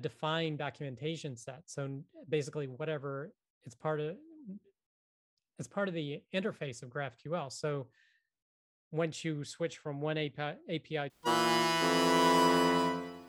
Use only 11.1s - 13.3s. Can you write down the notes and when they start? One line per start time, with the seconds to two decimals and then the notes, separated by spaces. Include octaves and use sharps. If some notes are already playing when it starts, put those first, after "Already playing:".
11.26 A#2 E3 B4
11.81 F2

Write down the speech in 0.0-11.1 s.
defined documentation set. So basically, whatever it's part of, it's part of the interface of GraphQL. So once you switch from one API, API